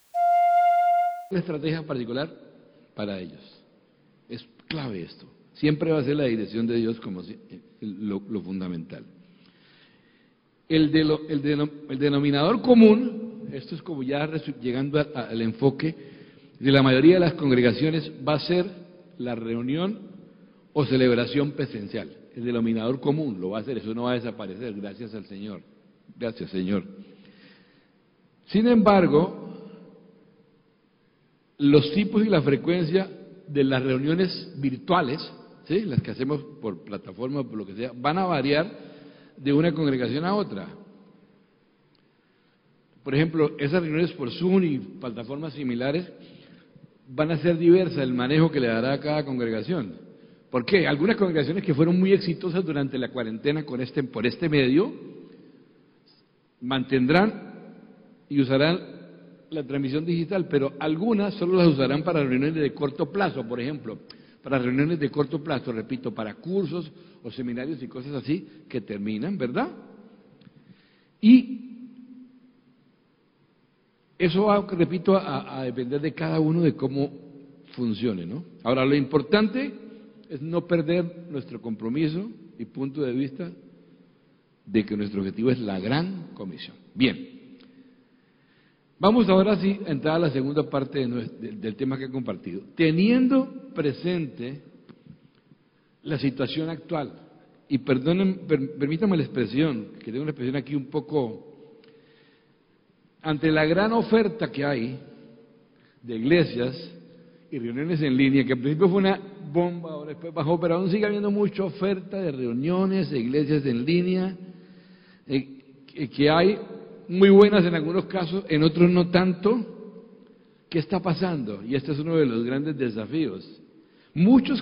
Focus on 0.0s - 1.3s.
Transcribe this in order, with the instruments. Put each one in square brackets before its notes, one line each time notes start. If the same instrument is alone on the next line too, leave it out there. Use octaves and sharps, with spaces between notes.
[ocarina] F5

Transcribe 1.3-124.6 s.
la estrategia particular para ellos. Es clave esto. Siempre va a ser la dirección de Dios como lo, fundamental. El, el, denominador común, esto es como ya llegando al enfoque de la mayoría de las congregaciones, va a ser la reunión o celebración presencial. El denominador común lo va a hacer, eso no va a desaparecer, gracias al Señor. Gracias, Señor. Sin embargo, los tipos y la frecuencia de las reuniones virtuales, las que hacemos por plataforma o por lo que sea, van a variar de una congregación a otra. Por ejemplo, esas reuniones por Zoom y plataformas similares van a ser diversas el manejo que le dará a cada congregación. ¿Por qué? Algunas congregaciones que fueron muy exitosas durante la cuarentena con este, por este medio mantendrán y usarán la transmisión digital, pero algunas solo las usarán para reuniones de corto plazo, por ejemplo, para reuniones de corto plazo, repito, para cursos o seminarios y cosas así que terminan, ¿verdad? Y eso va, repito, a, a depender de cada uno de cómo funcione, ¿no? Ahora, lo importante es no perder nuestro compromiso y punto de vista de que nuestro objetivo es la gran comisión. Bien. Vamos ahora sí a entrar a la segunda parte del tema que he compartido. Teniendo presente la situación actual, y perdonen, permítanme la expresión, que tengo una expresión aquí un poco, ante la gran oferta que hay de iglesias y reuniones en línea, que al principio fue una bomba, ahora después bajó, pero aún sigue habiendo mucha oferta de reuniones, de iglesias en línea, eh, que hay muy buenas en algunos casos, en otros no tanto. ¿Qué está pasando? Y este es uno de los grandes desafíos. Muchos